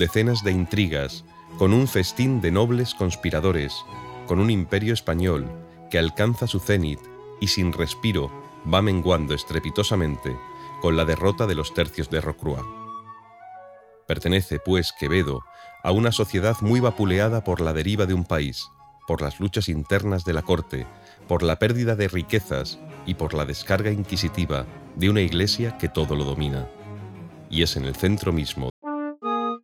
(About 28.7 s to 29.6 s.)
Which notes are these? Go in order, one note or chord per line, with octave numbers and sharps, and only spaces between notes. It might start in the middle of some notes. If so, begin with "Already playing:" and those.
D4
A#3 G#4 D#6